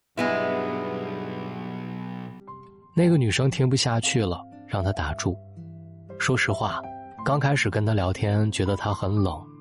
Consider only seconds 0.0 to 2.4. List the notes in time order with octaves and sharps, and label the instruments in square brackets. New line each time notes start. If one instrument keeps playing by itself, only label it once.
[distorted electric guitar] B1 [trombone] G2 [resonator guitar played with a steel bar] G#3 B3 E4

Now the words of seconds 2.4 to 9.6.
那个女生听不下去了，让他打住。说实话，刚开始跟他聊天，觉得他很冷，